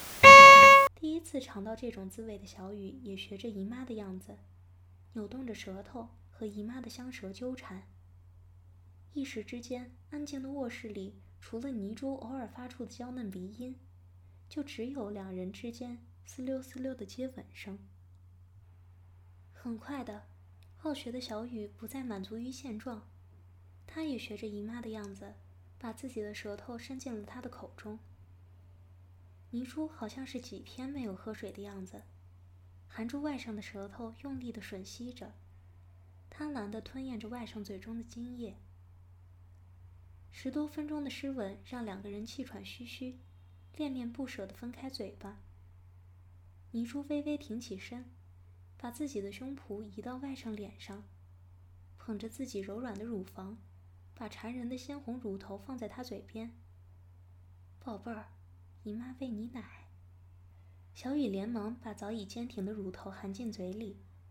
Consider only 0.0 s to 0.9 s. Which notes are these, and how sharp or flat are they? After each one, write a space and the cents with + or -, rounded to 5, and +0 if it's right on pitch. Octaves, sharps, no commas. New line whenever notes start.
C#5 -10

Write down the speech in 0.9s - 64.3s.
第一次尝到这种滋味的小雨，也学着姨妈的样子，扭动着舌头和姨妈的香舌纠缠。一时之间，安静的卧室里除了泥珠偶尔发出的娇嫩鼻音，就只有两人之间嘶溜嘶溜的接吻声。很快的，好学的小雨不再满足于现状，他也学着姨妈的样子，把自己的舌头伸进了她的口中。泥珠好像是几天没有喝水的样子，含住外甥的舌头，用力的吮吸着，贪婪的吞咽着外甥嘴中的精液。十多分钟的湿吻让两个人气喘吁吁，恋恋不舍的分开嘴巴。泥珠微微挺起身，把自己的胸脯移到外甥脸上，捧着自己柔软的乳房，把馋人的鲜红乳头放在他嘴边。宝贝儿。姨妈喂你奶。小雨连忙把早已坚挺的乳头含进嘴里，